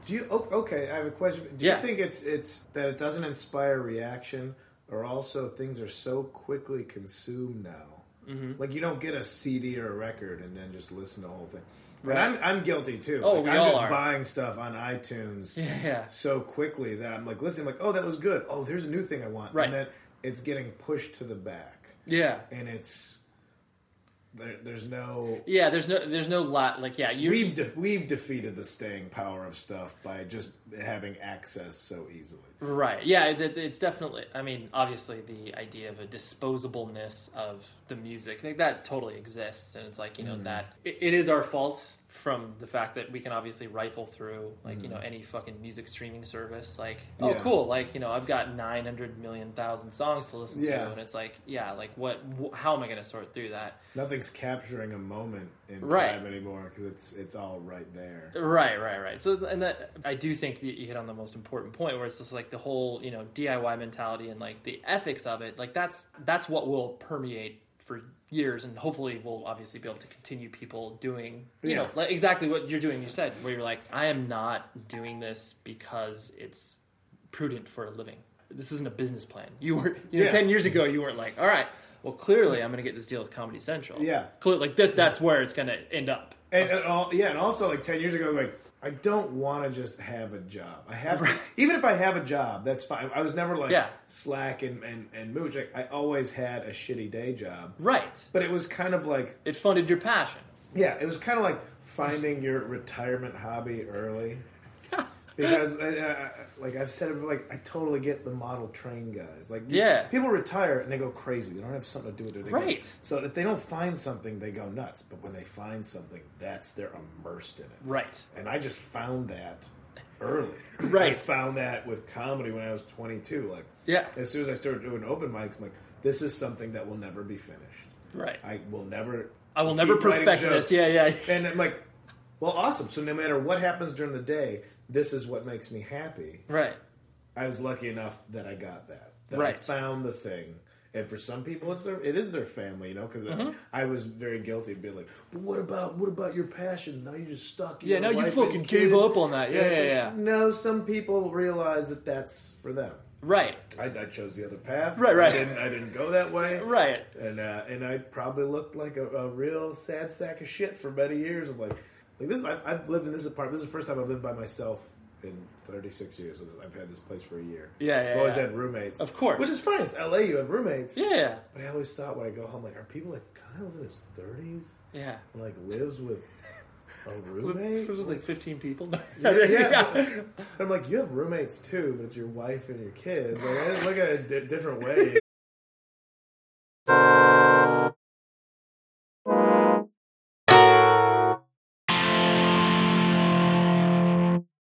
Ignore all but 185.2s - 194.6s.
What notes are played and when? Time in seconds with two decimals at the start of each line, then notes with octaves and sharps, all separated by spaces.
186.88 B2 D3 A#4 C5
189.28 F#3 G#3 A#3 D#4 F4 B4
190.48 A2 F#4 A#4
191.90 F3 A3